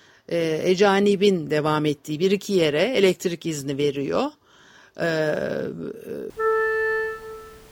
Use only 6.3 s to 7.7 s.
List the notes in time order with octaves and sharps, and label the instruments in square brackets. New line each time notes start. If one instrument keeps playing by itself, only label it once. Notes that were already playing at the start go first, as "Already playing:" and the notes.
[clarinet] A4